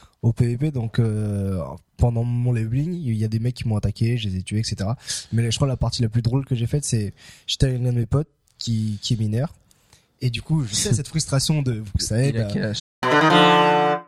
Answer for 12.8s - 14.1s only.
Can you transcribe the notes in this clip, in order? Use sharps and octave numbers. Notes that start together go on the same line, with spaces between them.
B2
D3
D#3
D3 F3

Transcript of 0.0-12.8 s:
au PVP. Donc euh, pendant mon leveling, il y a des mecs qui m'ont attaqué, je les ai tués, etc. Mais là, je crois la partie la plus drôle que j'ai faite, c'est j'étais avec l'un de mes potes qui qui est mineur. Et du coup, je sais cette frustration de, vous savez, Il a bah, quel âge